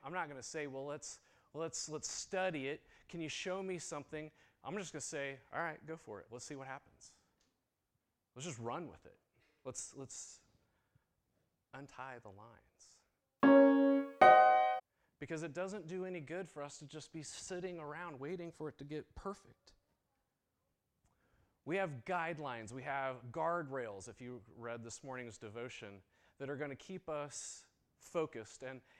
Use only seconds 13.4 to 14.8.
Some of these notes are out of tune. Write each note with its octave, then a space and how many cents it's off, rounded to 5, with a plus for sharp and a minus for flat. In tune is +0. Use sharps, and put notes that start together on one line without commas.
C#4 -10 A#4 -10 C#5 +0
C5 +0 D#5 +0 F#5 +25